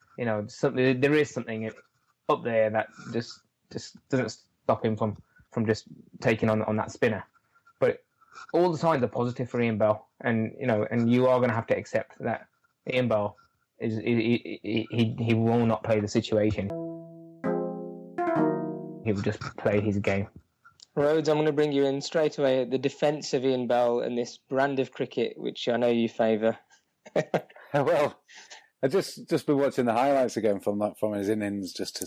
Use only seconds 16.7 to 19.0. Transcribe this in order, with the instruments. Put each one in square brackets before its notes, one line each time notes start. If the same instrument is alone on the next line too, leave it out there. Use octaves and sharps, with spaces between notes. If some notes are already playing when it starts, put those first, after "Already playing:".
Already playing: [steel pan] E3 E4
F3 G#3 C4
F4
E4
D#3 F#3 A#3 D#4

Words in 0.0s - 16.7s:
you know, there is something up there that just just doesn't stop him from from just taking on on that spinner. But all the signs are positive for Ian Bell, and you know, and you are going to have to accept that Ian Bell is he, he, he, he will not play the situation.